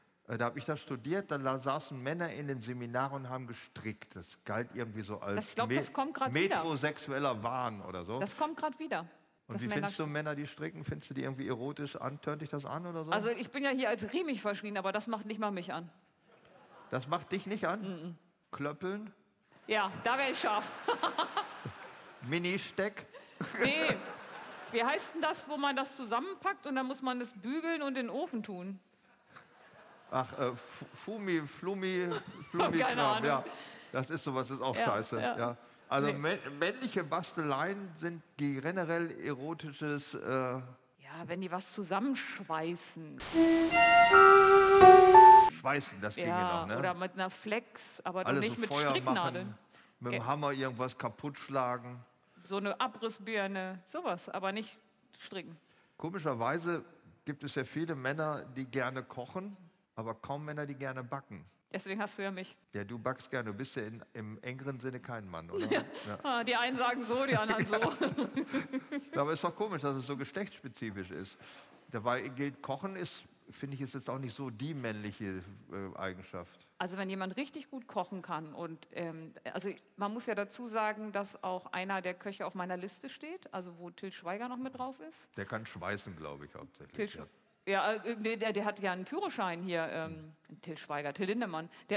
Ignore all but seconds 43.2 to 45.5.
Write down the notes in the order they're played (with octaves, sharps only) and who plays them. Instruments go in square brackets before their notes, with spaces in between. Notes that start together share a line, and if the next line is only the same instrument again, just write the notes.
[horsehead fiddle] E4
F5 A#5
[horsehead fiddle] G4 [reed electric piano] E6 F6
[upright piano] F#4
[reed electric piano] A5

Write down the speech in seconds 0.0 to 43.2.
da habe ich das studiert, da saßen Männer in den Seminaren und haben gestrickt. Das galt irgendwie so als ich glaub, wieder. metrosexueller Wahn oder so. Das kommt gerade wieder. und wie Männer- findest du Männer, die stricken? Findest du die irgendwie erotisch an? Tönt dich das an oder so? Also ich bin ja hier als riemig verschrien, aber das macht nicht mal mich an. das macht dich nicht an? Klöppeln? Ja, da wäre ich scharf. Mini-Steck? Nee. Wie heißt denn das, wo man das zusammenpackt und dann muss man es bügeln und in den Ofen tun? Ach, äh, Fu- Fumi, Flumi, Flumi Kram, ja. Das ist sowas, ist auch Ja, scheiße. ja. Ja. Also Nee. mä- männliche Basteleien sind generell erotisches äh, Ja, wenn die was zusammenschweißen.